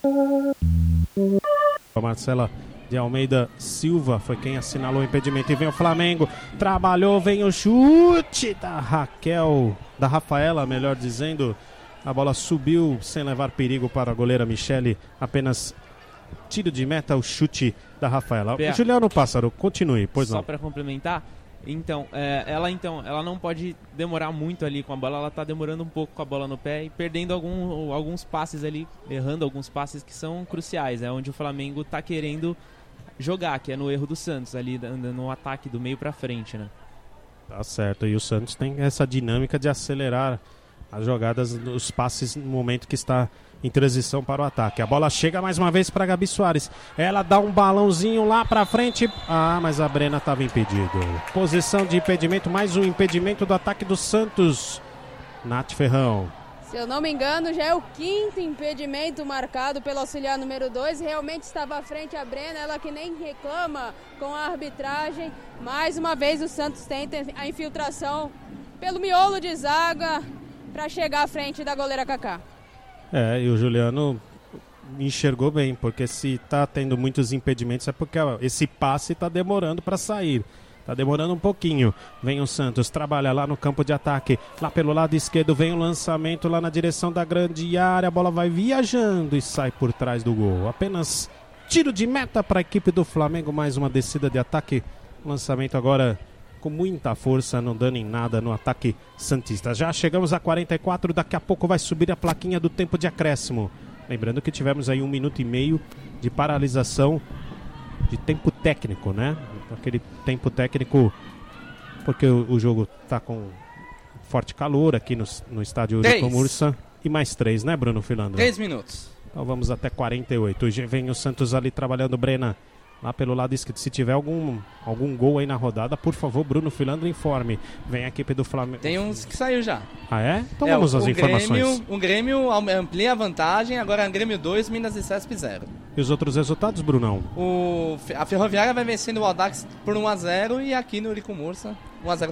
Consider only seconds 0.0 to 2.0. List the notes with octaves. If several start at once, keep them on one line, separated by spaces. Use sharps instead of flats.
C#4
E2
G3
D5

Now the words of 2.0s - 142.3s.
A Marcela de Almeida Silva foi quem assinalou o impedimento. E vem o Flamengo. Trabalhou, vem o chute da Raquel, da Rafaela, melhor dizendo. A bola subiu sem levar perigo para a goleira Michele. Apenas tiro de meta, o chute da Rafaela. Juliano Pássaro, continue, pois Só não. para complementar, então, é, ela então, ela não pode demorar muito ali com a bola, ela tá demorando um pouco com a bola no pé e perdendo algum, alguns passes ali, errando alguns passes que são cruciais, é onde o Flamengo tá querendo jogar, que é no erro do Santos ali, no ataque do meio para frente, né? Tá certo. E o Santos tem essa dinâmica de acelerar as jogadas, os passes no momento que está em transição para o ataque. A bola chega mais uma vez para Gabi Soares. Ela dá um balãozinho lá para frente. Ah, mas a Brena estava impedido. Posição de impedimento, mais um impedimento do ataque do Santos. Nath Ferrão. Se eu não me engano, já é o quinto impedimento marcado pelo auxiliar número 2. Realmente estava à frente a Brena, ela que nem reclama com a arbitragem. Mais uma vez o Santos tenta a infiltração pelo miolo de zaga para chegar à frente da goleira Kaká. É, e o Juliano enxergou bem, porque se tá tendo muitos impedimentos é porque ó, esse passe tá demorando para sair. Tá demorando um pouquinho. Vem o Santos, trabalha lá no campo de ataque. Lá pelo lado esquerdo vem o lançamento lá na direção da grande área. A bola vai viajando e sai por trás do gol. Apenas tiro de meta para a equipe do Flamengo. Mais uma descida de ataque. Lançamento agora com muita força, não dando em nada no ataque Santista. Já chegamos a 44. Daqui a pouco vai subir a plaquinha do tempo de acréscimo. Lembrando que tivemos aí um minuto e meio de paralisação de tempo técnico, né? Aquele tempo técnico porque o, o jogo está com forte calor aqui no, no estádio Três. Eurico Mursa. E mais três, né, Bruno Filandro? Três minutos. Então vamos até 48. Já Vem o Santos ali trabalhando, Brena. Lá pelo lado esquerdo. Se tiver algum, algum gol aí na rodada, por favor, Bruno Filandro, informe. Vem a equipe do Flamengo. Tem uns que saiu já. Ah, é? Então É, vamos o, às o informações. Grêmio, o Grêmio am- amplia a vantagem, agora é Grêmio 2, Minas e Cesp 0. E os outros resultados, Brunão? O, a Ferroviária vai vencendo o Audax por 1x0 e aqui no Urico Mursa, 1x0